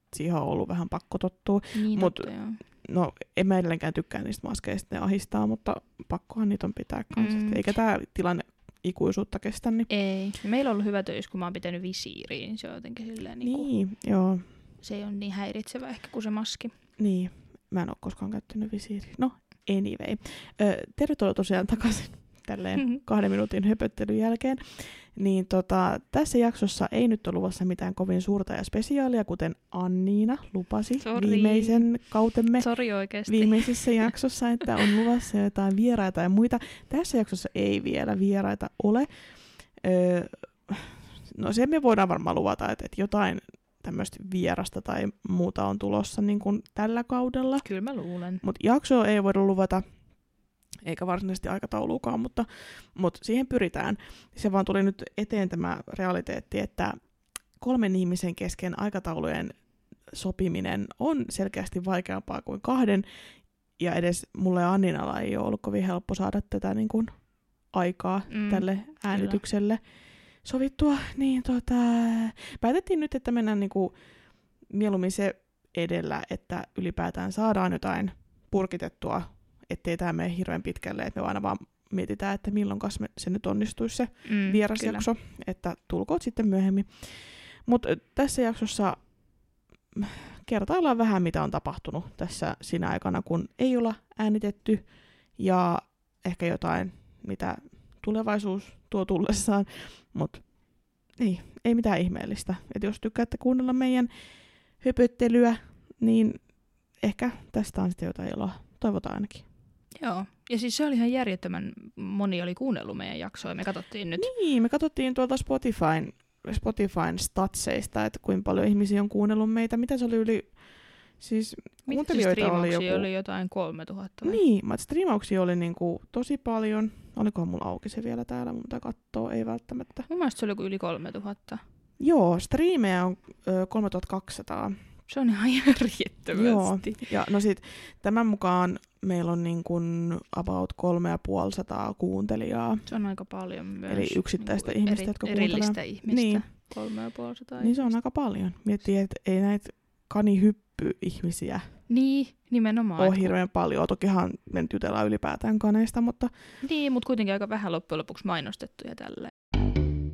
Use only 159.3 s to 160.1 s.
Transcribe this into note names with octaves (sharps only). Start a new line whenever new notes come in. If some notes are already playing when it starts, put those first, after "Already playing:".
G1
D2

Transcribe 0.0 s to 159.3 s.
siihen on ollut vähän pakko tottua. niin mut- totta, joo. No, en mä edelleenkään tykkää niistä maskeista, ne ahistaa, mutta pakkohan niitä on pitää kanssa. Mm. Eikä tämä tilanne ikuisuutta kestä, niin... Ei. Meillä on ollut hyvä töissä, kun mä oon pitänyt visiiriä, niin se on jotenkin silleen, niin kuin, Niin, joo, se ei ole niin häiritsevä ehkä kuin se maski. niin. Mä en ole koskaan käyttänyt visiiriä. No, anyway. Ö, tervetuloa tosiaan takaisin tälleen Mhm. kahden minuutin höpöttelyn jälkeen. Niin tota, tässä jaksossa ei nyt ole luvassa mitään kovin suurta ja spesiaalia, kuten Anniina lupasi Sori. viimeisen kautemme Sori oikeesti. viimeisessä jaksossa, että on luvassa jotain vieraita ja muita. Tässä jaksossa ei vielä vieraita ole. Öö, no se me voidaan varmaan luvata, että, että jotain tämmöistä vierasta tai muuta on tulossa niin kuin tällä kaudella. Kyllä mä luulen. Mutta jaksoa ei voida luvata, eikä varsinaisesti aikatauluukaan, mutta, mutta siihen pyritään. Se vaan tuli nyt eteen tämä realiteetti, että kolmen ihmisen kesken aikataulujen sopiminen on selkeästi vaikeampaa kuin kahden, ja edes mulle ja Anninalla ei ole ollut kovin helppo saada tätä niin kuin, aikaa Mm, tälle äänitykselle sovittua, niin tota, päätettiin nyt, että mennään niin kuin, mieluummin se edellä, että ylipäätään saadaan jotain purkitettua, ettei tämä mene hirveän pitkälle, että me aina vaan mietitään, että milloin me, se nyt onnistuisi se Mm, vierasjakso, että tulkoot sitten myöhemmin. Mutta tässä jaksossa kertaillaan vähän, mitä on tapahtunut tässä siinä aikana, kun ei olla äänitetty, ja ehkä jotain, mitä tulevaisuus tuo tullessaan, mutta ei, ei mitään ihmeellistä. Et jos tykkäätte kuunnella meidän höpöttelyä, niin ehkä tästä on sitten jotain iloa. Toivotaan ainakin. Joo. Ja siis se oli ihan järjettömän, moni oli kuunnellut meidän jaksoa. Me katsottiin nyt. Niin, me katsottiin tuolta Spotifyn, Spotifyn statseista, että kuinka paljon ihmisiä on kuunnellut meitä. Mitä se oli yli... Siis Mitä kuuntelijoita oli striimauksia joku... oli jotain 3000 vai? Niin, mutta striimauksia oli niinku tosi paljon. Olikohan mulla auki se vielä täällä, mun pitää katsoa, ei välttämättä. Mun mielestä se oli yli 3000. Joo, striimejä on ö, 3200. Se on ihan järjettömästi. Ja no sit tämän mukaan meillä on niin kuin about 3500 kuuntelijaa. Se on aika paljon myös. Eli yksittäistä niinku ihmistä, jotka Erillistä kuuntelee. ihmistä. Niin. Kolme ja puoli sataa Niin se on aika paljon. Miettii, että ei näitä kanihyppy-ihmisiä Niin, nimenomaan. kun- hirveän paljon. Tokihan me nyt jutellaan ylipäätään kaneista, mutta Niin, mutta kuitenkin aika vähän loppujen lopuksi mainostettuja tällä.